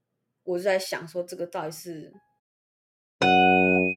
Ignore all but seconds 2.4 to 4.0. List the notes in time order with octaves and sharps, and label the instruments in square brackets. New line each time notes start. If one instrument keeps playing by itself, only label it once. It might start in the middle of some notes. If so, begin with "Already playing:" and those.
[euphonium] F#2 [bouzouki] F#5 [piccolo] D#7